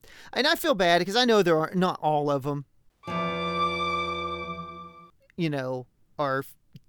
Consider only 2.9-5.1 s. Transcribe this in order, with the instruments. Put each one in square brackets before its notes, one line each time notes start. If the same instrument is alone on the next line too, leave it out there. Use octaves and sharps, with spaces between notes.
[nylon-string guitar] E2 F3 [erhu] D6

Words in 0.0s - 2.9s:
and I feel bad because I know there are not all of them,